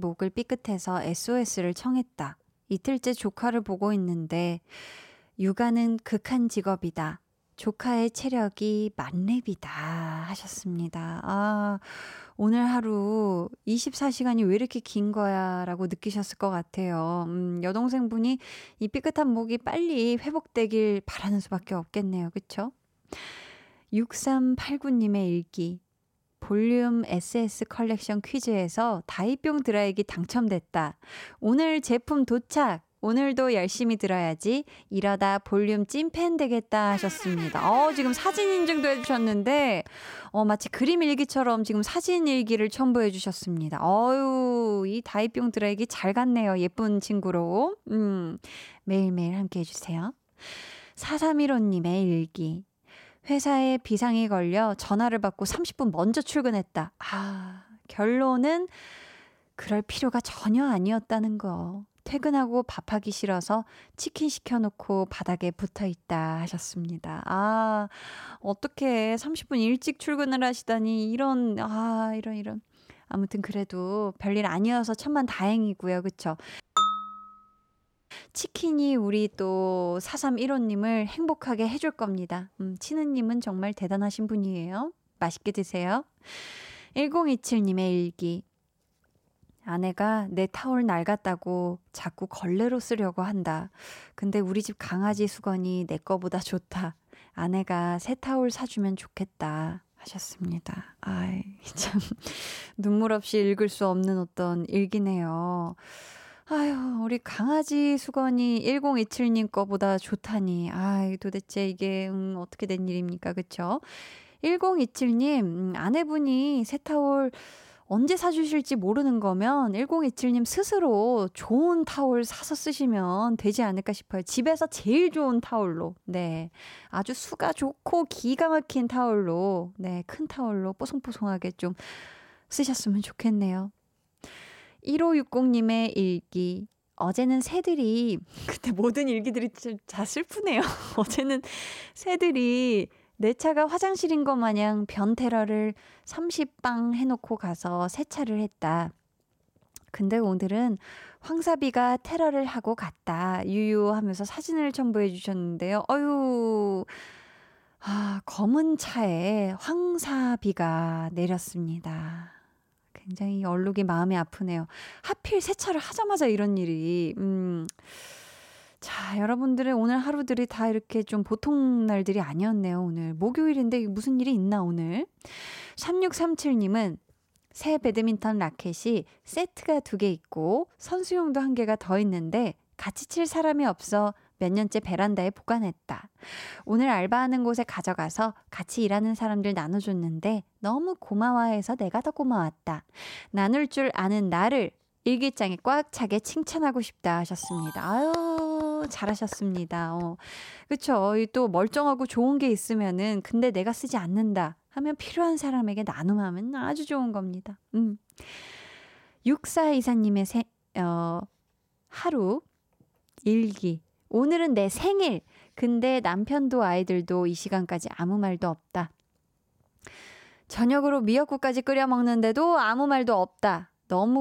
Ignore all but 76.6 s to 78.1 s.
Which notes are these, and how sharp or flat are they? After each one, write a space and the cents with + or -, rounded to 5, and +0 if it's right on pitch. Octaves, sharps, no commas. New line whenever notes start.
D#6 +45